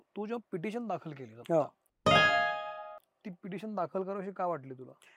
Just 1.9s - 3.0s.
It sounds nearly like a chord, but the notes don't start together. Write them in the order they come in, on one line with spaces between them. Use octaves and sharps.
D#5 F5 G#5